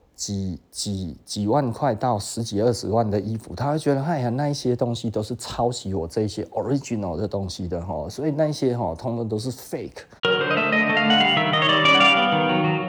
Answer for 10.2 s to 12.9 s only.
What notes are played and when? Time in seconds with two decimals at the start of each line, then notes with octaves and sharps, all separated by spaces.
10.25 F#3 A#4
10.40 D3 C5
10.51 D#5
10.57 A3 E5
10.72 D3 D#5
10.89 A3
10.97 F5
11.05 D3
11.10 F#5
11.20 G3 F5
11.36 D#3 E5
11.53 D#3 D#5
11.62 C#5
11.69 G3 D5
11.84 C#4 D5
11.95 F#5
12.00 G3 F5
12.17 B3
12.32 D#3
12.49 F#3
12.64 F#3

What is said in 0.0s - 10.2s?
几几几万块到十几二十万的衣服，他会觉得哎呀，那一些东西都是抄袭我这些 original 的东西的哈，所以那些哈，通通都是 fake